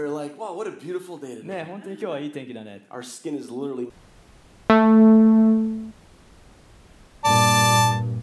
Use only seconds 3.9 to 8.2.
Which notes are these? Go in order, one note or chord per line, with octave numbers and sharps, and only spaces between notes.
A3
G2 A#2 D5 A5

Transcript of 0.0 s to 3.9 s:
ね、本当に今日はいい天気だね。ね,